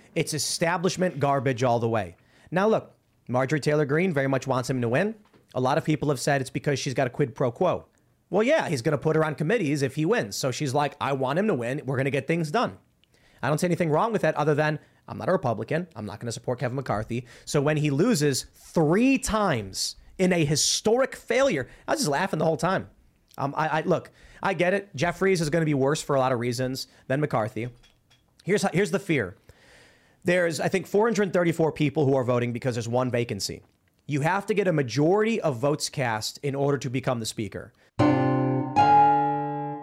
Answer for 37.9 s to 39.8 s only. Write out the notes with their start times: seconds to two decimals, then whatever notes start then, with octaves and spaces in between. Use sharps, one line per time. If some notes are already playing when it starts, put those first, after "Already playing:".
37.99 C3 D4 F4 G4
38.76 D3 F5 G#5